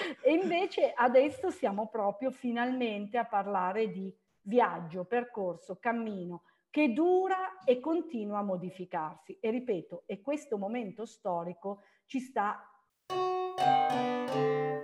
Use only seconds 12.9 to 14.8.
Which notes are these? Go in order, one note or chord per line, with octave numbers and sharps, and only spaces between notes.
F#4
D#3 C4 F#5
B3 D4
D3 C4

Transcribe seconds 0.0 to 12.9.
e invece adesso siamo proprio finalmente a parlare di viaggio, percorso, cammino che dura e continua a modificarsi e ripeto e questo momento storico ci sta